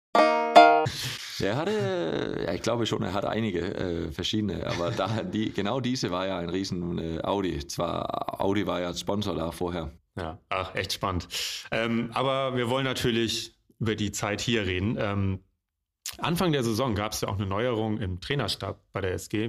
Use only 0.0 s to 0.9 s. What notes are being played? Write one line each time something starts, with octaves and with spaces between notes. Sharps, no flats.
A#3 D#4
D#3 F5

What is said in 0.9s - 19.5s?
er hatte, ja, ich glaube schon, er hat einige äh, verschiedene, aber da, die, genau diese war ja ein riesen äh, Audi. Zwar Audi war ja Sponsor da vorher. Ja, ach, echt spannend. Ähm, aber wir wollen natürlich über die Zeit hier reden. Ähm, Anfang der Saison gab es ja auch eine Neuerung im Trainerstab bei der SG.